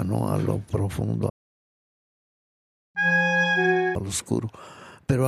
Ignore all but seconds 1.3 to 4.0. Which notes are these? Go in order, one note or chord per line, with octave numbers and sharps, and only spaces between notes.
F3 G#5
F#4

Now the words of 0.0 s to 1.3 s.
¿no? A lo profundo,